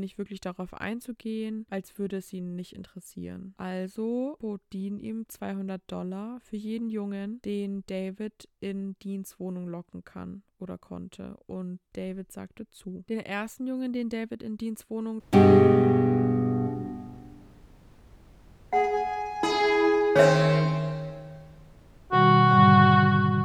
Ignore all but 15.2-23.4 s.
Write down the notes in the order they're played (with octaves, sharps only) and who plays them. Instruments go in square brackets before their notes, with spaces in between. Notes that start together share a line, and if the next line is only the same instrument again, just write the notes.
[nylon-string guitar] G2 B2 G#3 G4
[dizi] G#4 [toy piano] F#5
[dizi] G#5
[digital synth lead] E4 [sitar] G#4
[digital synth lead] D#3 [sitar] C4 C#4 [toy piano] C#5 E5
[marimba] B2 D#3 G3 [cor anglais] F#4
[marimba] G#2 D3 G3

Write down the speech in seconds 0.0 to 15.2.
nicht wirklich darauf einzugehen, als würde es ihn nicht interessieren. Also bot Dean ihm 200 Dollar für jeden Jungen, den David in Deans Wohnung locken kann oder konnte. Und David sagte zu. Den ersten Jungen, den David in Deans Wohnung